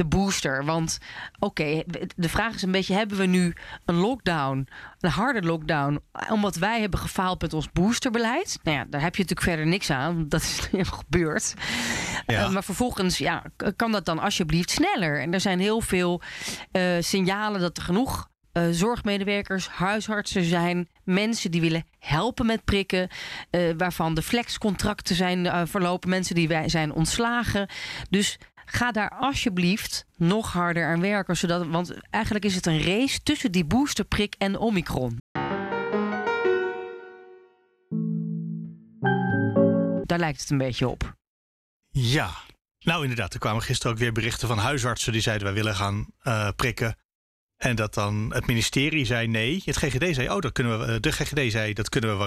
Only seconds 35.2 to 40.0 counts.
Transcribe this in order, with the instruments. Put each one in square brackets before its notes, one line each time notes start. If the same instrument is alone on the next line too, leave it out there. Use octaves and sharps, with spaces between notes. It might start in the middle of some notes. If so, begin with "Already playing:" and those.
[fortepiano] C#2
G3
A#4
G#3
F#5
A#4
F#4
[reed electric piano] E3 A3
C3 F#3 G4 G5 G#5 G6
A2 A3 C#4
F3 A3 C#4 G4 C#5